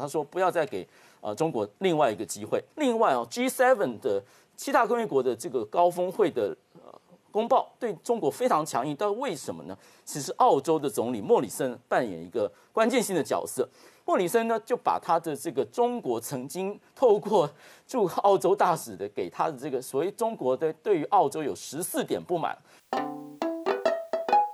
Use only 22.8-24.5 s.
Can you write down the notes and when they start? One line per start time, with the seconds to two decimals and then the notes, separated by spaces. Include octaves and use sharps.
22.93 D3 C4
23.42 E4
23.66 G4 A4 B4
23.85 D#5 E5
24.13 E5
24.29 B4 G#5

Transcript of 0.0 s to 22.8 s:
他说不要再给呃中国另外一个机会。另外哦，G7 的 七大工业国的这个高峰会的呃公报对中国非常强硬，但为什么呢？其实澳洲的总理莫里森扮演一个关键性的角色。莫里森呢，就把他的这个中国曾经透过驻澳洲大使的给他的这个所谓中国的对于澳洲有十四点不满，